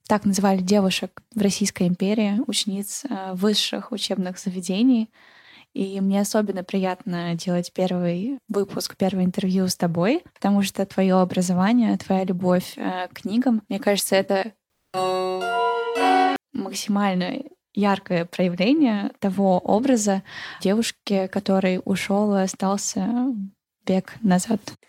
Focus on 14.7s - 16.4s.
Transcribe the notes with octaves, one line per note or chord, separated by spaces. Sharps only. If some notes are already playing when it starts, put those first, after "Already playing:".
F#3 C#5
A#4 F5 B5
C#4 F#4 G4 E5 F#5